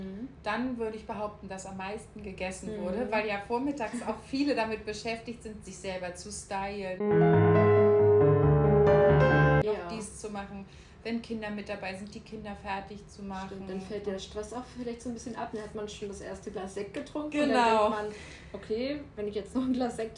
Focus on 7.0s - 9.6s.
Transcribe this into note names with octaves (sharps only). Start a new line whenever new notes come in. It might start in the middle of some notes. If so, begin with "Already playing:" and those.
Already playing: G#3
E3
F5
G#2
G#3 E5
G#3
G#2
D3
D2
G#3
D2 D5
D2
C5
D3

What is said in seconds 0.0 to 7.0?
Mhm. Dann würde ich behaupten, dass am meisten gegessen mhm. wurde, weil ja vormittags auch viele damit beschäftigt sind, sich selber zu stylen,